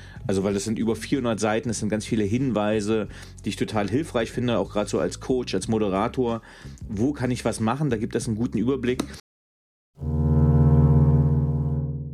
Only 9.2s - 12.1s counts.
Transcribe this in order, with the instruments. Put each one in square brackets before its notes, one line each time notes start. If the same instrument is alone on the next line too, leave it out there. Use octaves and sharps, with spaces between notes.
[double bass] D#2 C#3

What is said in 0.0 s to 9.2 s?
also weil es sind über 400 Seiten, es sind ganz viele Hinweise, die ich total hilfreich finde, auch gerade so als Coach, als Moderator. Wo kann ich was machen? Da gibt es einen guten Überblick.